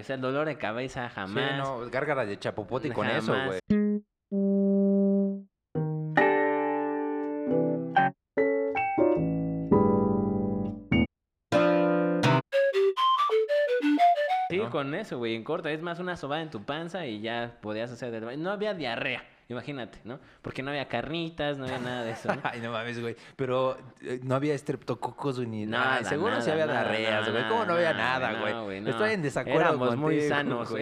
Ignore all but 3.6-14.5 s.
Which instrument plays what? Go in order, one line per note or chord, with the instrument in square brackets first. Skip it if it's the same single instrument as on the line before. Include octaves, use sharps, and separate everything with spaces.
[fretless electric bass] G#3
[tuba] G3
[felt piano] D#3
[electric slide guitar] D4 A4 [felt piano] G4 G#5 A#6
[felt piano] C3 E3
[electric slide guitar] C#3 F#3 G5
[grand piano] C#4 A4 B6
G5 C#7 E7
D#4 F4 F#4 C#5 D5
A1
G1 A2 G3 G#4 B4 B5
E1 A2 B3 C#7 F7
[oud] F3 [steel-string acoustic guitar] C4 D4 B4
[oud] C3 D#3 E3
[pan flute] C#5
G4
C6
D6
A4
D5
B4
D4
F5
D5
F#5